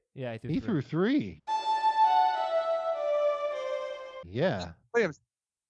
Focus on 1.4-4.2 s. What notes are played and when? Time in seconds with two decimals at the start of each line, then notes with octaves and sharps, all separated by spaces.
1.48 A5
2.07 F#5
2.37 E5
2.96 D5
3.55 C5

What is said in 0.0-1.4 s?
Yeah, he threw he three. threw three.